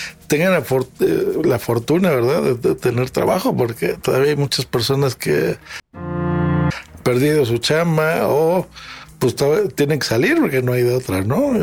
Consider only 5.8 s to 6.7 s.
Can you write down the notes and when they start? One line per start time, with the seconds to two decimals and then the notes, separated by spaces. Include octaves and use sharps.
5.97 F2 D3 F3